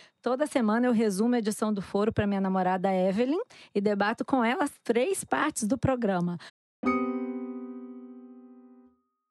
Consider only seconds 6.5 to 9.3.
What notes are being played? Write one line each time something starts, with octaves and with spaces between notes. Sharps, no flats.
B3 C4 G4 D#6 C#7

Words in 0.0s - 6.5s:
Toda semana eu resumo a edição do foro para minha namorada Evelyn e debato com ela as três partes do programa.